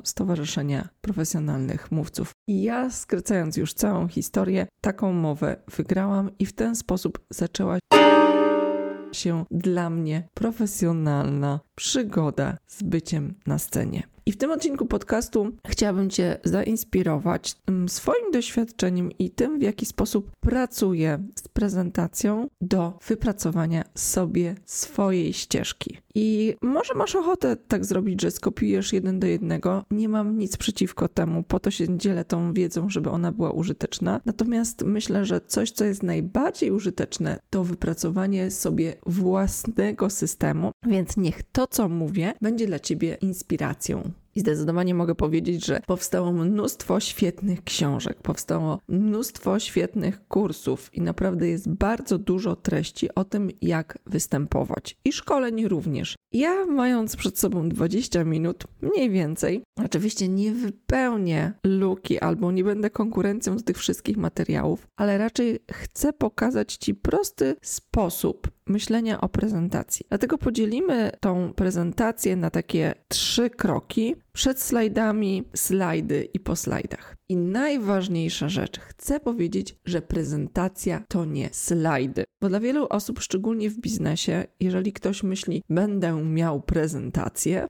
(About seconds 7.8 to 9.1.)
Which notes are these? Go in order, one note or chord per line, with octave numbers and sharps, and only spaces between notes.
G3 D4 D#4 G#4 D5 A#5